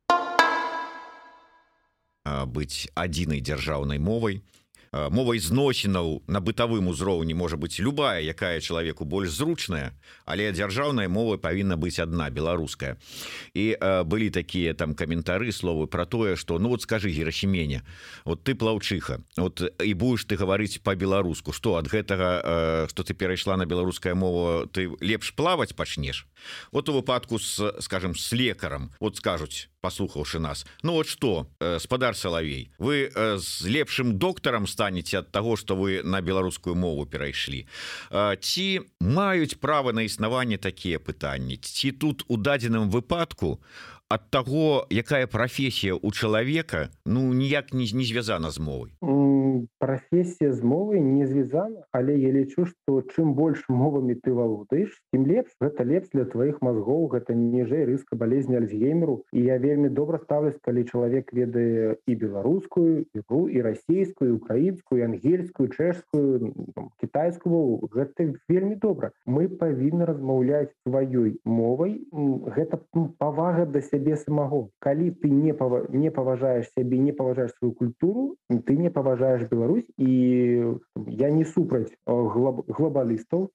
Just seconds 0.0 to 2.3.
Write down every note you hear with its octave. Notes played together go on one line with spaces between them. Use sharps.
F4
E4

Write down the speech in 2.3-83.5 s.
быць адзінай дзяржаўнай мовай мовай зносінаў на бытавым узроўні можа быть любая якая чалавеку больш зручная але дзяржаўная мова павінна быць одна беларуская і э, былі такія там каментары словы про тое что ну вот скажи герасеменя вот ты плаўчыха вот і будешь ты гаварыць по-беларуску что от гэтага что э, ты перайшла на беларуская мова ты лепш плаваць пачнешь вот у выпадку с скажем с лекарам вот скажуць послухаўшы нас. Ну вот что э, спадар салавей вы э, з лепшым доктарам станете от того что вы на беларускую мову перайшлі ці маюць права на існаванне такія пытанні ці тут у дадзеным выпадку ад таго якая прафесія у чалавека ну ніяк не не звязана з мовай прафесія з мовай не звязана але я лічу что чым больш мовамі ты валодаеш тем лепш гэта лепш для твоих мозгоў гэта ніжэй рыска болезни альцгеймеру. І я вельмі добра ставлюсь калі чалавек ведае і беларускую ігру і расійскую украінскую ангельскую чэшскую китайскую гэта вельмі добра мы павінны размаўляць сваёй мовай гэта павага да сябе сябе самого. Калі ты не пава, не паважаешь сябе не паважаешь свою культуру ты не паважаешь Беларусь. І я не супраць глоб, глобалістаў